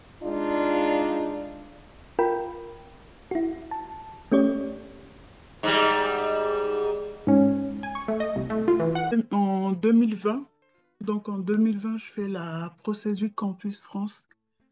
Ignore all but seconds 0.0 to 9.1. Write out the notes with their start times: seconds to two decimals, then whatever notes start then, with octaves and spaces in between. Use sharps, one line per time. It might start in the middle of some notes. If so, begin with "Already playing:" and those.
0.23 G#3 D4 D#4 F4
2.19 F4 A#4 G5 B5
3.31 E4 F#4
3.71 A5
4.32 A3 C#4 G4 C#5 D5
5.63 G#2 G3
7.27 G#2 C#4
7.83 G#5
7.95 C#6
8.08 A3
8.20 D#5
8.36 C2
8.50 A3
8.68 F4
8.80 E3
8.95 F#5